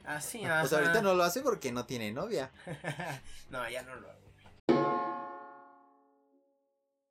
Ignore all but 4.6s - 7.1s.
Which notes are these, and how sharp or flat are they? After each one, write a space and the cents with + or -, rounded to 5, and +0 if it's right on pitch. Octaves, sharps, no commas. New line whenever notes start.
C#4 +0 F4 +40 A4 -40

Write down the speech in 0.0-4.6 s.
Así, O sea, ahorita no lo hace porque no tiene novia. no, ya no lo hago.